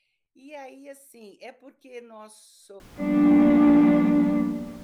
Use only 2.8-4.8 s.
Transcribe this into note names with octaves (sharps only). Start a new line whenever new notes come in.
F3 G3 A#3 B3 D4